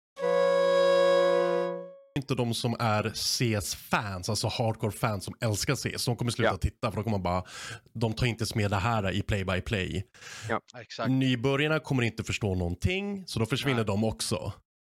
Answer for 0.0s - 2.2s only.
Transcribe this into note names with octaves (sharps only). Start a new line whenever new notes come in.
F3 F4 B4 C#5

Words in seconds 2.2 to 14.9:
inte de som är CS-fans, alltså hardcore-fans som älskar CS, de kommer sluta Ja. titta för de kommer bara, de tar inte ens med det här i play-by-play. exakt. Nybörjarna kommer inte förstå någonting, så då försvinner Nej. de också.